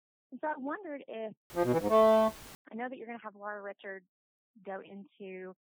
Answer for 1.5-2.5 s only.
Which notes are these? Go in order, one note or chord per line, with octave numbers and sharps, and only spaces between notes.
F3
B2
E3
G#2
A3